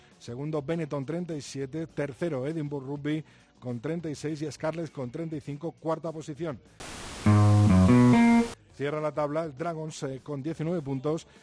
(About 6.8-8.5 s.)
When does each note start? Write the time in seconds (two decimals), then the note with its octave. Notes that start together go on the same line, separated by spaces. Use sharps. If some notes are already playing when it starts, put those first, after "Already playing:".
7.26 G#2
7.70 F#2
7.88 B2
8.13 A#3